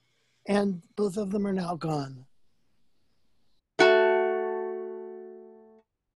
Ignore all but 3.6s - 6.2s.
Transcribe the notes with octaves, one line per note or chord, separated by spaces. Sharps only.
A3 F#4 A5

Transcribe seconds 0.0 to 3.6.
And both of them are now gone.